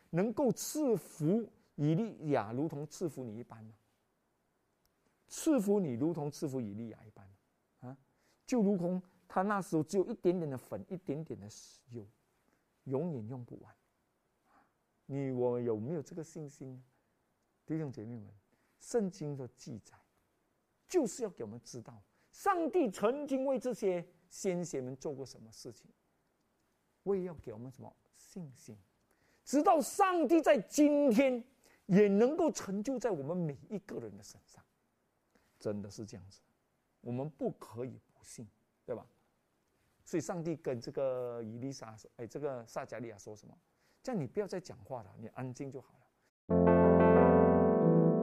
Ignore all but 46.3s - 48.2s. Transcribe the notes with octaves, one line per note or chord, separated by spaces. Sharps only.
F2 F3 A3
F3 A3
G3
F3 A3
G3 B3
E3